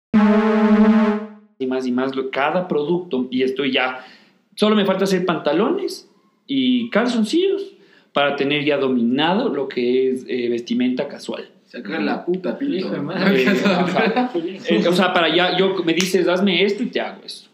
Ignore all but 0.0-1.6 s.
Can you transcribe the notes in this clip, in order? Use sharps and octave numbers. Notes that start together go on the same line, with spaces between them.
G#3 A3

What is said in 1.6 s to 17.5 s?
y más y más cada producto y estoy ya, solo me falta hacer pantalones y calzoncillos para tener ya dominado lo que es eh, vestimenta casual. Sacar la puta madre. Eh. Eh, o sea, para ya, yo me dices, hazme esto y te hago eso.